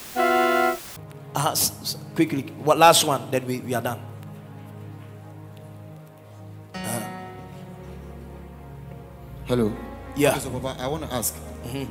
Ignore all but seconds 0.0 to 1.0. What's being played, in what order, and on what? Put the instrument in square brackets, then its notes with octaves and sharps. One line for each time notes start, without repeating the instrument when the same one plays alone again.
[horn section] B3 F4 F#4 E5 F5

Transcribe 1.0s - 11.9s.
uh, quickly. What last one? Then we, we are done. Uh, Hello. Yeah. Okay, so Papa, I want to ask mm-hmm.